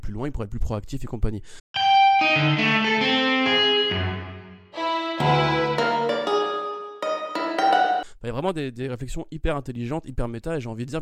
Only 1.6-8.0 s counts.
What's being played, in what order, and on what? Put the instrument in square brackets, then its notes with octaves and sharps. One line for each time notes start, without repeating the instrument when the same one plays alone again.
[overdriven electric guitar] G5
D#4
D3
A3
A4
C4
G#4
F#2
[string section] E4
[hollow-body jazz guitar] D2 [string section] E4 B4
[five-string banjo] A#3
D5
G#4
D#5
E4
G5
F#5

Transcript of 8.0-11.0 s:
il y a vraiment des, réflexions hyper intelligentes, hyper méta et j'ai envie de dire